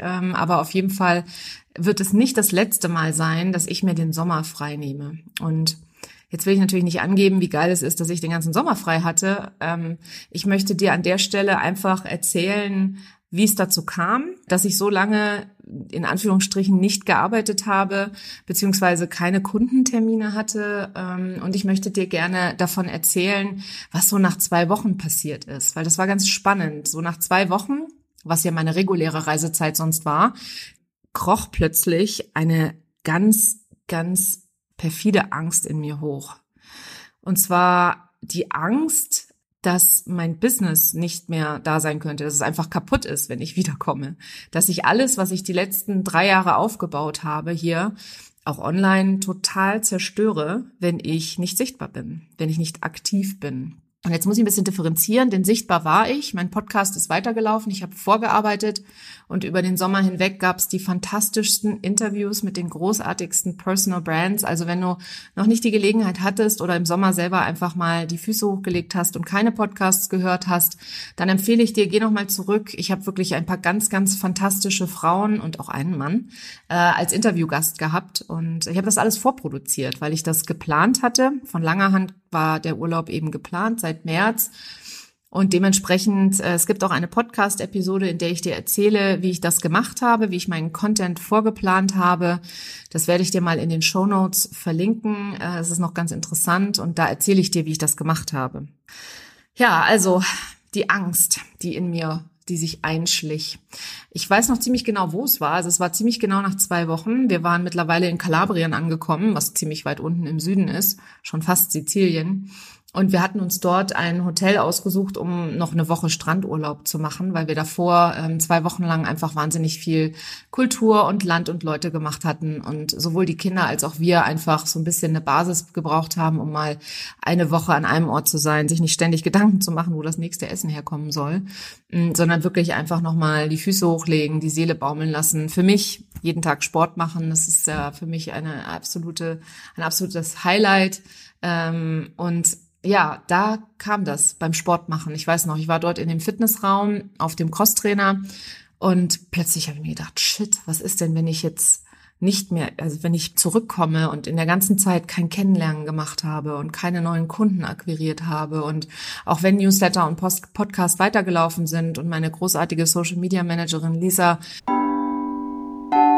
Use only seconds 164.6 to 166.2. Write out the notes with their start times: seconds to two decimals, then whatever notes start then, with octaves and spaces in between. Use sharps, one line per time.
164.68 B3 D4 G4 G5 B5
165.92 D4 G4 F#5 A5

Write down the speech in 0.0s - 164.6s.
Ähm, aber auf jeden Fall wird es nicht das letzte Mal sein, dass ich mir den Sommer frei nehme. Und Jetzt will ich natürlich nicht angeben, wie geil es ist, dass ich den ganzen Sommer frei hatte. Ähm, ich möchte dir an der Stelle einfach erzählen, wie es dazu kam, dass ich so lange in Anführungsstrichen nicht gearbeitet habe, beziehungsweise keine Kundentermine hatte. Ähm, und ich möchte dir gerne davon erzählen, was so nach zwei Wochen passiert ist, weil das war ganz spannend. So nach zwei Wochen, was ja meine reguläre Reisezeit sonst war, kroch plötzlich eine ganz, ganz perfide Angst in mir hoch. Und zwar die Angst, dass mein Business nicht mehr da sein könnte, dass es einfach kaputt ist, wenn ich wiederkomme, dass ich alles, was ich die letzten drei Jahre aufgebaut habe hier, auch online total zerstöre, wenn ich nicht sichtbar bin, wenn ich nicht aktiv bin. Und jetzt muss ich ein bisschen differenzieren, denn sichtbar war ich. Mein Podcast ist weitergelaufen. Ich habe vorgearbeitet und über den Sommer hinweg gab es die fantastischsten Interviews mit den großartigsten Personal Brands. Also wenn du noch nicht die Gelegenheit hattest oder im Sommer selber einfach mal die Füße hochgelegt hast und keine Podcasts gehört hast, dann empfehle ich dir, geh noch mal zurück. Ich habe wirklich ein paar ganz, ganz fantastische Frauen und auch einen Mann äh, als Interviewgast gehabt und ich habe das alles vorproduziert, weil ich das geplant hatte. Von langer Hand war der Urlaub eben geplant seit März. Und dementsprechend, äh, es gibt auch eine Podcast-Episode, in der ich dir erzähle, wie ich das gemacht habe, wie ich meinen Content vorgeplant habe. Das werde ich dir mal in den Show Notes verlinken. Äh, es ist noch ganz interessant und da erzähle ich dir, wie ich das gemacht habe. Ja, also die Angst, die in mir die sich einschlich. Ich weiß noch ziemlich genau, wo es war. Also es war ziemlich genau nach zwei Wochen. Wir waren mittlerweile in Kalabrien angekommen, was ziemlich weit unten im Süden ist, schon fast Sizilien. Und wir hatten uns dort ein Hotel ausgesucht, um noch eine Woche Strandurlaub zu machen, weil wir davor ähm, zwei Wochen lang einfach wahnsinnig viel Kultur und Land und Leute gemacht hatten und sowohl die Kinder als auch wir einfach so ein bisschen eine Basis gebraucht haben, um mal eine Woche an einem Ort zu sein, sich nicht ständig Gedanken zu machen, wo das nächste Essen herkommen soll, mm, sondern wirklich einfach nochmal die Füße hochlegen, die Seele baumeln lassen. Für mich jeden Tag Sport machen, das ist ja für mich eine absolute, ein absolutes Highlight. Ähm, und ja, da kam das beim Sport machen. Ich weiß noch, ich war dort in dem Fitnessraum auf dem Crosstrainer und plötzlich habe ich mir gedacht, shit, was ist denn, wenn ich jetzt nicht mehr, also wenn ich zurückkomme und in der ganzen Zeit kein Kennenlernen gemacht habe und keine neuen Kunden akquiriert habe und auch wenn Newsletter und Post Podcast weitergelaufen sind und meine großartige Social Media Managerin Lisa